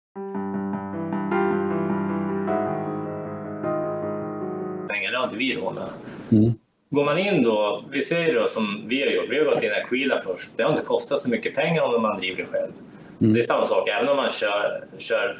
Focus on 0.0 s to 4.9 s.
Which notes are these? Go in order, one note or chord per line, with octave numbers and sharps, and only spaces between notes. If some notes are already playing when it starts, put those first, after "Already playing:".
G3
G2
G2
G2
E3
G2
G2 F4 G4
G2
E3
G2
E3
G3
G#2 E4 F#4
D#3
G#2
G#2
G#2
G#2
D#3 D#4 F4
G#2
G#2
D#3
F#3
F#3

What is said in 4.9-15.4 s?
pengar, det har inte vi råd med. Mm. Går man in då, vi säger då som vi har gjort, vi har gått in i Aquila först. Det har inte kostat så mycket pengar om man driver det själv. Mm. Det är samma sak, även om man kör, kör